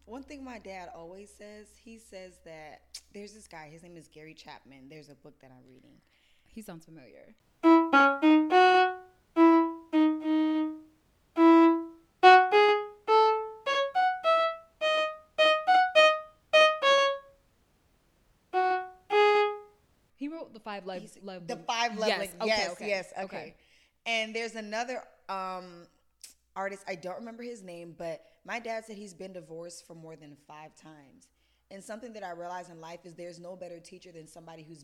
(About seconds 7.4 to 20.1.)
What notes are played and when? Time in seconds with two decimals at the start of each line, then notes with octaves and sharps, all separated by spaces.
7.64 E4
7.93 C#4
8.22 D#4
8.51 F#4
9.37 E4
9.93 D#4
10.23 D#4
11.37 E4
12.23 F#4
12.52 G#4
13.09 A4
13.67 C#5
13.95 F#5
14.24 E5
14.82 D#5
15.39 D#5
15.67 F#5
15.96 D#5
16.53 D#5
16.83 C#5
18.54 F#4
19.11 G#4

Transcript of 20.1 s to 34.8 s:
He wrote the five love, love the five love Yes, yes, okay, yes, okay, yes, okay. And there's another um artist, I don't remember his name, but my dad said he's been divorced for more than five times. And something that I realize in life is there's no better teacher than somebody who's